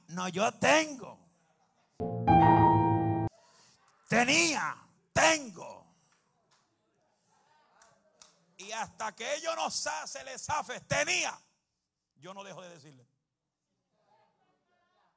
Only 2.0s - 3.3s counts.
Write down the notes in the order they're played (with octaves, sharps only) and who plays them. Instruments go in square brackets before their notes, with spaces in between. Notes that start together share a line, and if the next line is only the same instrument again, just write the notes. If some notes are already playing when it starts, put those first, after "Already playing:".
Already playing: [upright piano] A#2 F3 A#3 F4 A4
[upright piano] A2 E3 A#3 [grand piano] G5
[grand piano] A#5
A#5